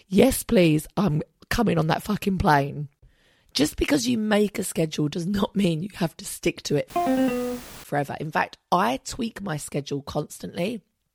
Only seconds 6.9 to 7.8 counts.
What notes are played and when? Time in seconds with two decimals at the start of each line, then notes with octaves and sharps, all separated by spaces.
6.96 F4
7.06 C4
7.17 C4
7.28 B3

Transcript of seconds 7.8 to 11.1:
forever. In fact, I tweak my schedule constantly.